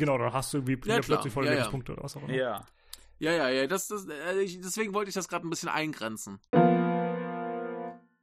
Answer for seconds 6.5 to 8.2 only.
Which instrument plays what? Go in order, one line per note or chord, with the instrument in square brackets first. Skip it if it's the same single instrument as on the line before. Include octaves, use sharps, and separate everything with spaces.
[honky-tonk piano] F3 A#3 B3